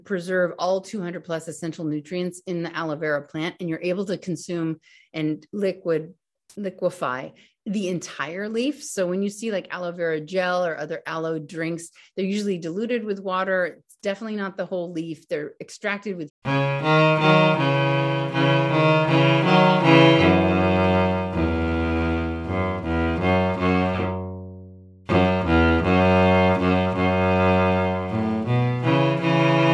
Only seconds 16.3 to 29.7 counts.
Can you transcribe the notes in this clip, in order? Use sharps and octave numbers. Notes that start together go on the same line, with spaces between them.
C#3
D#3
D#3 F#3
C#3 E3
C#3 E3
D#3
C#3 E3
D#3 F#3
C#3 E3
F#2
E2
F#2
E2
F#2
F#2
F#2
E2
F#2
F#2
F#2
A2
B2
C#3 E3
C#3 E3